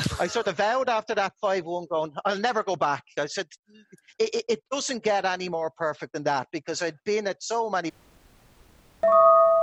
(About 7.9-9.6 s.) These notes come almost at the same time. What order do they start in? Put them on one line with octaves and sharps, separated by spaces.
E5 C#6 D#6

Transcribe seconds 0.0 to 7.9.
I sort of vowed after that five-one, going, "I'll never go back." I said, it, "It doesn't get any more perfect than that," because I'd been at so many